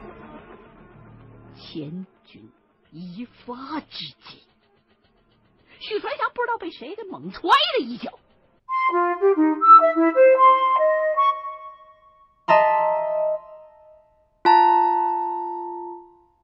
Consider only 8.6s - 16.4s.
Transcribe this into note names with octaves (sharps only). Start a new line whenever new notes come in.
C6
F4
G4
D#4
E6
E5
E4
C5
C6
D#5
C#6
D#5 E5 A5 A#5 C6
F4 A5 A#5